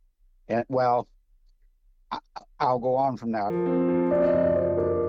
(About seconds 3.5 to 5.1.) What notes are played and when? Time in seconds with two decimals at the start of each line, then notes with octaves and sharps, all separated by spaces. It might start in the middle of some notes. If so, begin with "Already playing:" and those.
Already playing: F3 A#4
3.66 C4
3.88 F3
4.10 C4 D5
4.22 D#5
4.32 F3 D#5
4.44 D5
4.55 F3 C5
4.77 D4 A#4